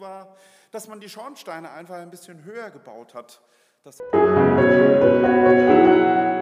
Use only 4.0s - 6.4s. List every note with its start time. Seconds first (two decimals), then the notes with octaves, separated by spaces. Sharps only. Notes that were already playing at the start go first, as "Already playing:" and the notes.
Already playing: B4
4.13 F#2 G#4
4.36 C#3 G#3 B3
4.57 B2 C#5
4.80 G#3 C#4
5.01 B2 B4
5.23 B3 F#4 C#5
5.45 B2 C#5
5.67 F#3 E4 G#4 F#5
5.85 F#5